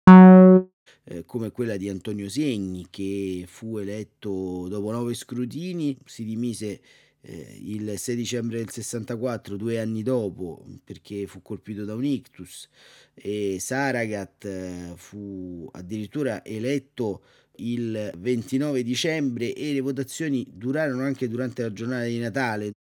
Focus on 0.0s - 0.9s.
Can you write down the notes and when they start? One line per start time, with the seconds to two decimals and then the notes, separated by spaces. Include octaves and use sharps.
0.07 F#3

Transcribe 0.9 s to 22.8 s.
eh, come quella di Antonio Segni che fu eletto dopo nove scrutini, si dimise eh, il 6 dicembre del 64, due anni dopo, perché fu colpito da un ictus, e Saragat eh, fu addirittura eletto il 29 dicembre e le votazioni durarono anche durante la giornata di Natale.